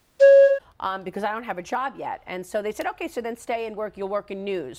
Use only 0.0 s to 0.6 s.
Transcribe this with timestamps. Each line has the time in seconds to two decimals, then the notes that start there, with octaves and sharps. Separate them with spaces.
0.21 C#5